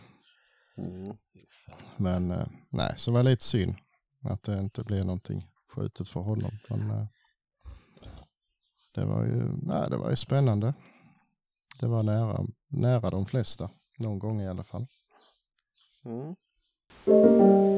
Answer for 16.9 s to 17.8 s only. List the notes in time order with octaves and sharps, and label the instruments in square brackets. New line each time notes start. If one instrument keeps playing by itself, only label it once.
[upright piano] A3 [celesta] G4 C5 D#5
[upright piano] A#3
G3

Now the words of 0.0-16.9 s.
Mm. Men eh, nej, så var det lite synd att det inte blev någonting skjutet för honom. Men det var ju, nej, det var ju spännande. Det var nära, nära de flesta, någon gång i alla fall. Mm.